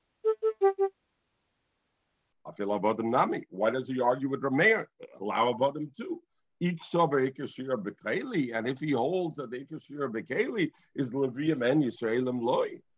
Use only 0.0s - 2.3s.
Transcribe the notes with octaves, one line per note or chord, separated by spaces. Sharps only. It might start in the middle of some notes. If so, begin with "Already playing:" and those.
A4
A4
G4
G4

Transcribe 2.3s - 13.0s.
Why does he argue with Rameir? Allow avodim too. And if he holds that the ikashir bekeli is levium and Yisraelim loy,